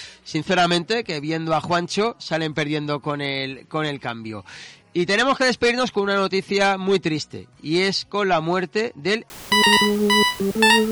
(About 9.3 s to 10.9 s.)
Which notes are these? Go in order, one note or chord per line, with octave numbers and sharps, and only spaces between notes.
G#3 G#4 B5
G#3 G#4 A#5
B5
G#3 G#4
B5
G3 G4
A3 A4
A5
A#5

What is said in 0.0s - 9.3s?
sinceramente, que viendo a Juancho salen perdiendo con el, con el cambio. Y tenemos que despedirnos con una noticia muy triste, y es con la muerte del